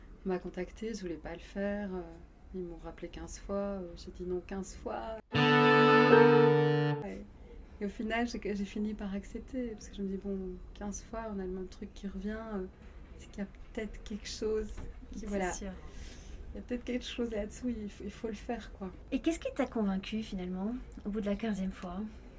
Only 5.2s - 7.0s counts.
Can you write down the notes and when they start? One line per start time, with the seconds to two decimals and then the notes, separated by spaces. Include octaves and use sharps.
5.35 D3 B3 A4
6.11 A#3 A#4 G6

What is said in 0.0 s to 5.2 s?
On m'a contacté, je voulais pas le faire. euh, ils m'ont rappelé 15 fois, euh, j'ai dit non 15 fois.